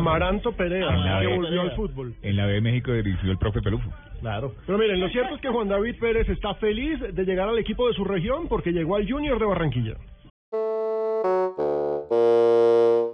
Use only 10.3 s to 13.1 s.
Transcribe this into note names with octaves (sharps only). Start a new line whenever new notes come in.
A3
F#3
D2
A#2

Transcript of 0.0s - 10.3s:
Amaranto Perea, En la que B. volvió al fútbol. En la B México dirigió el profe Pelufo. Claro. Pero miren, lo cierto es que Juan David Pérez está feliz de llegar al equipo de su región porque llegó al Junior de Barranquilla.